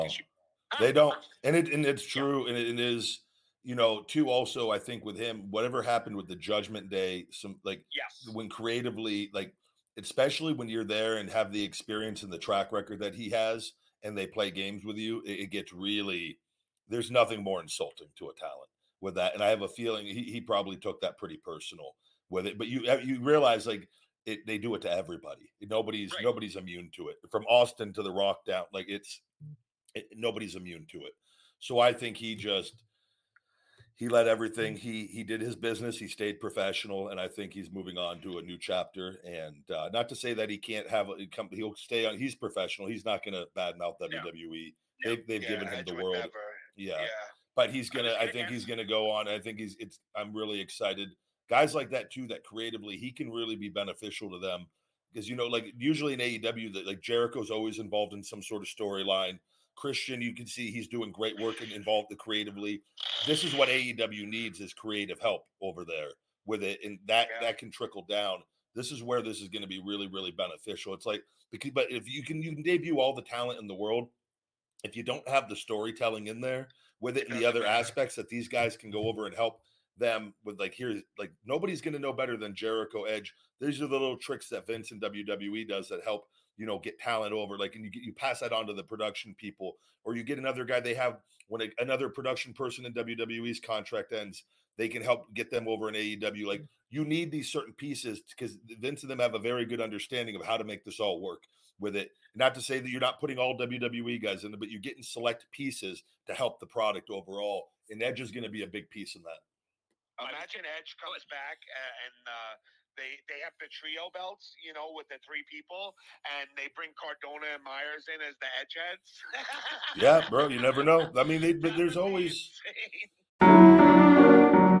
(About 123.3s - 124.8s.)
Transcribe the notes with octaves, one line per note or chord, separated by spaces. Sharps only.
D3 F#3 E4
F#3 D4
A#3 C#4 F#4
F#3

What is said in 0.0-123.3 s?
back. They don't, and it and it's true, and it, it is, you know, too. Also, I think with him, whatever happened with the Judgment Day, some like Yes. when creatively, like especially when you're there and have the experience and the track record that he has, and they play games with you, it, it gets really. There's nothing more insulting to a talent with that, and I have a feeling he, he probably took that pretty personal with it. But you you realize like it, they do it to everybody. Nobody's Right. nobody's immune to it. From Austin to the Rock down, like it's it, nobody's immune to it. So I think he just he let everything he he did his business. He stayed professional, and I think he's moving on to a new chapter. And uh, not to say that he can't have a come. He'll stay on. He's professional. He's not going to badmouth WWE. No. They've they've Yeah, given him the world. never. Yeah. Yeah. But he's gonna. I think he's gonna go on. I think he's. It's. I'm really excited. Guys like that too. That creatively, he can really be beneficial to them because you know, like usually in AEW, that like Jericho's always involved in some sort of storyline. Christian, you can see he's doing great work and involved creatively. This is what AEW needs is creative help over there with it, and that Yeah. that can trickle down. This is where this is going to be really, really beneficial. It's like because, but if you can, you can debut all the talent in the world. If you don't have the storytelling in there with it and the other aspects that these guys can go over and help them with, like here's like nobody's going to know better than Jericho Edge. These are the little tricks that Vince and WWE does that help you know get talent over like and you get you pass that on to the production people or you get another guy they have when a, another production person in WWE's contract ends they can help get them over in AEW like you need these certain pieces because Vince and them have a very good understanding of how to make this all work with it not to say that you're not putting all WWE guys in it but you're getting select pieces to help the product overall and Edge is going to be a big piece in that Imagine Edge comes back uh, and uh, they they have the trio belts, you know, with the three people, and they bring Cardona and Myers in as the Edge heads. yeah bro you never know I mean they, but there's always insane.